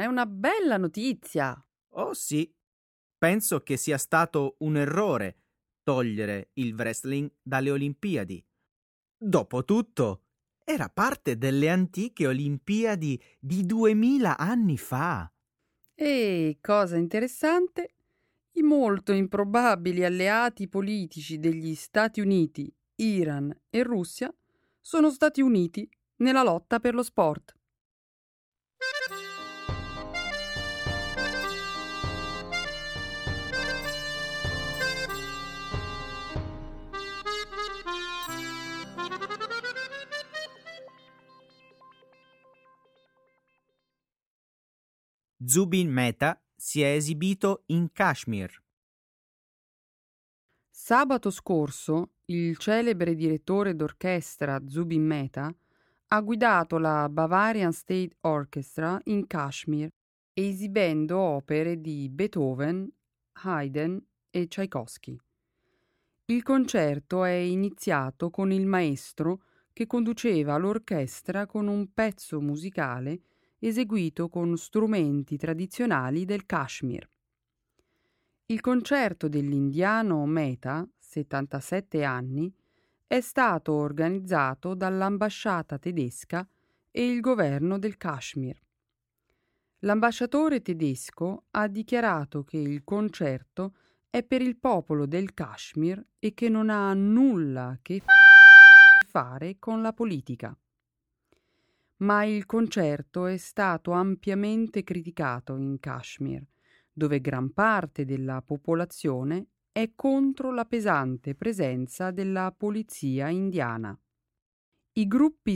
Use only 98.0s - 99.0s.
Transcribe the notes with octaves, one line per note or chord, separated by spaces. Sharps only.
G5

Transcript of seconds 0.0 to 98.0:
una bella notizia. Oh sì. Penso che sia stato un errore togliere il wrestling dalle Olimpiadi. Dopotutto, era parte delle antiche Olimpiadi di duemila anni fa. E, cosa interessante, i molto improbabili alleati politici degli Stati Uniti, Iran e Russia sono stati uniti nella lotta per lo sport. Zubin Mehta si è esibito in Kashmir. Sabato scorso il celebre direttore d'orchestra Zubin Mehta ha guidato la Bavarian State Orchestra in Kashmir, esibendo opere di Beethoven, Haydn e Tchaikovsky. Il concerto è iniziato con il maestro che conduceva l'orchestra con un pezzo musicale eseguito con strumenti tradizionali del Kashmir. Il concerto dell'indiano Mehta, 77 anni, è stato organizzato dall'ambasciata tedesca e il governo del Kashmir. L'ambasciatore tedesco ha dichiarato che il concerto è per il popolo del Kashmir e che non ha nulla a che